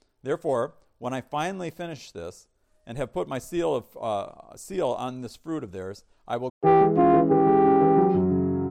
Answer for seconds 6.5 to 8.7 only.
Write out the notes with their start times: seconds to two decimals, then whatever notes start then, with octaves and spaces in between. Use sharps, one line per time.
6.63 E3 G4
6.81 G#3
6.96 C#4 F4
7.14 E3
7.30 E3 G4
7.46 G#3
7.64 C#4
7.81 E3
7.96 F#3
8.14 F#2
8.30 C#3